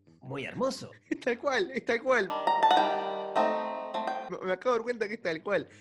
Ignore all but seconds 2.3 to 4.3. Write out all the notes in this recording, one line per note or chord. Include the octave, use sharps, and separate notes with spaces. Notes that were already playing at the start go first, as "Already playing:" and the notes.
Already playing: D#3 G3 D4
A#5
A5
F#5
D#3 G3 G5
A3 C4 D#4
A3 C4
G5